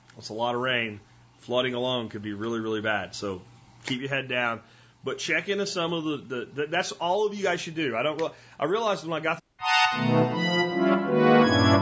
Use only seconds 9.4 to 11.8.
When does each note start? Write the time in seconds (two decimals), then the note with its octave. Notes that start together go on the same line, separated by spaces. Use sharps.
9.61 F#5 A5 A#5 C6 D#6
9.94 B2 D#3 A3 B3
10.31 F3 B5
10.71 G3 C#4 E4 F4
11.06 D#3 G#3 A#3 F#4 B4
11.42 G2 A#2 C#4 D4 E4 G#6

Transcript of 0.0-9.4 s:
It's a lot of rain flooding alone could be really, really bad. So keep your head down. But check into some of the, the, the that's all of you guys should do. I don't, I realized when I got